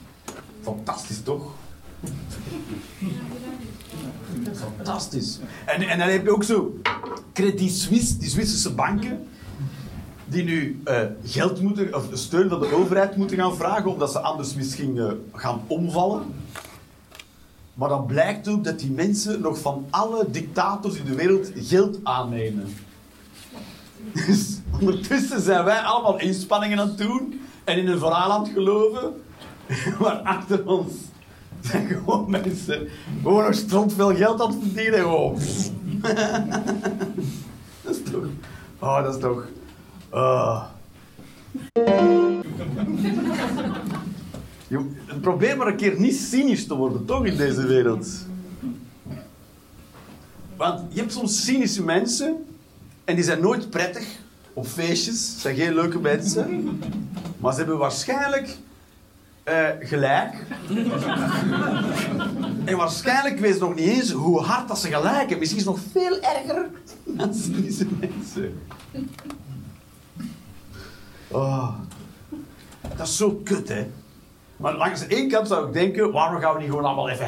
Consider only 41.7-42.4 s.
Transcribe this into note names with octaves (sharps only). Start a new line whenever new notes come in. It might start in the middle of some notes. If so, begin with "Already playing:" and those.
A#3
G3
F4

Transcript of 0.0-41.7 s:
Fantastisch toch? Fantastisch. En, en dan heb je ook zo Credit Suisse, die Zwitserse banken, die nu eh, geld moeten, of steun van de overheid moeten gaan vragen, omdat ze anders misschien eh, gaan omvallen. Maar dan blijkt ook dat die mensen nog van alle dictators in de wereld geld aannemen. Dus ondertussen zijn wij allemaal inspanningen aan het doen en in een verhaal aan het geloven. Maar achter ons zijn gewoon mensen gewoon nog stront veel geld aan het verdienen. Gewoon. dat is toch... Oh, dat is toch...